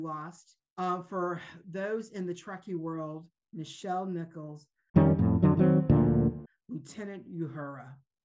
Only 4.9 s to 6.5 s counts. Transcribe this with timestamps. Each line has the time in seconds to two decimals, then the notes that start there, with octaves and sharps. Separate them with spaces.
4.96 F2 D#3 G3 C#4
5.18 F2 A2
5.42 F2 D3 F#3
5.57 D#3 F#3 C4
5.90 D2 A#2 D3 F3